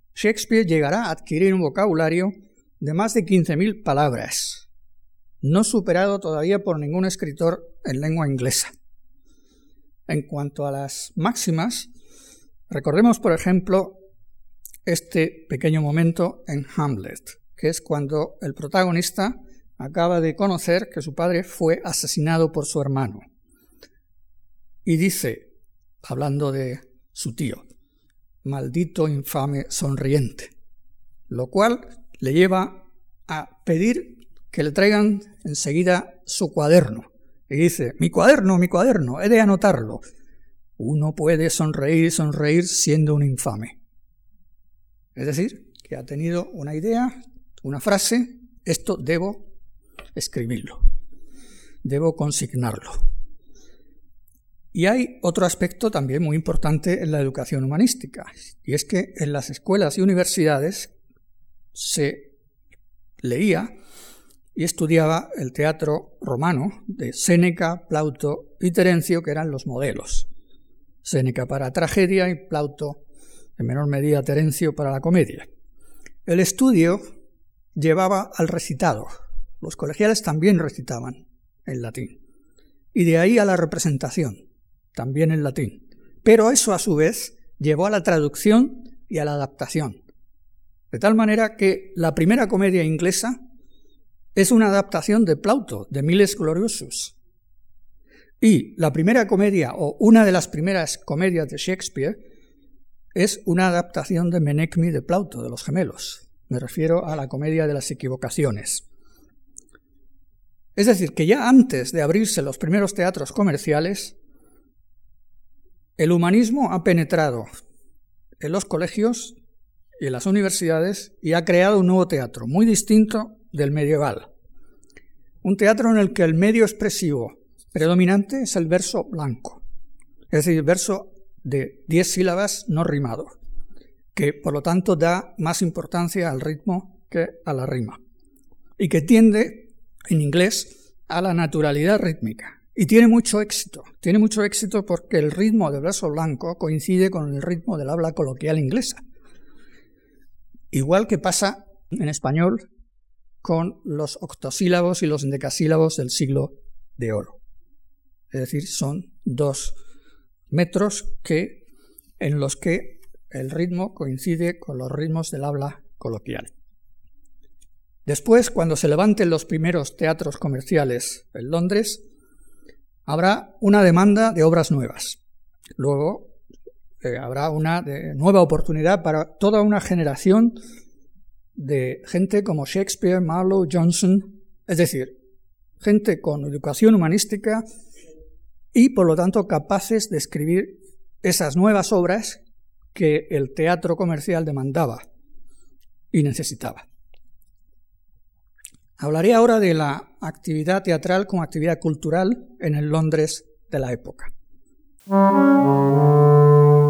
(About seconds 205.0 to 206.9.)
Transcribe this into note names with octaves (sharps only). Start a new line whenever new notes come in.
G3
C#4
C#3
D3